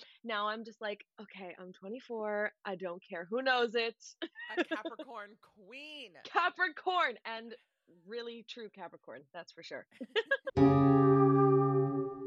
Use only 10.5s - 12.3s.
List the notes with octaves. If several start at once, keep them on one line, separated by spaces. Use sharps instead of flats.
C#3 G4